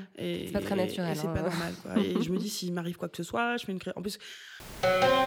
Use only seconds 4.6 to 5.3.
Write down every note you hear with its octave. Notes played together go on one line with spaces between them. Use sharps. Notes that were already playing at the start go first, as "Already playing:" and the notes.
F#3
C4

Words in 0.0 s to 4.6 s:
Et, C'est pas très et- naturel, Et c'est hein. pas normal. Quoi. Et je me dis, s'il m'arrive quoi que ce soit, je fais une. En plus,